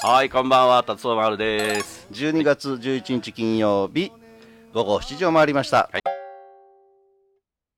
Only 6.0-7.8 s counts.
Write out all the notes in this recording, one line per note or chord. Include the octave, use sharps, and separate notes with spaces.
G4 C#5 F5 G5